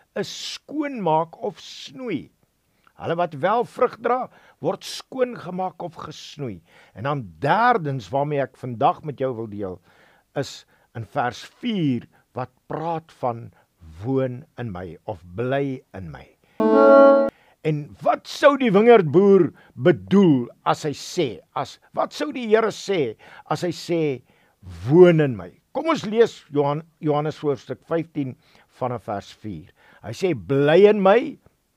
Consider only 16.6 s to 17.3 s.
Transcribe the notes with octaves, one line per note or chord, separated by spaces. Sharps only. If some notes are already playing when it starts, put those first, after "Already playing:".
Already playing: A3 A#3 D#4
C#4